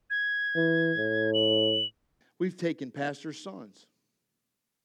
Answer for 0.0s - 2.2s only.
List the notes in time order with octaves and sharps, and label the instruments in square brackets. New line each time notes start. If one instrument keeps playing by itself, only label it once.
[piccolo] G#6
[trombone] E3
A2
[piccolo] F#7